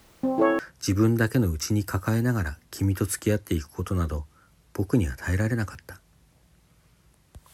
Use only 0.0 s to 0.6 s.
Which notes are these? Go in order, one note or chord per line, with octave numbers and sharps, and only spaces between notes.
C4
E4 A4 C#5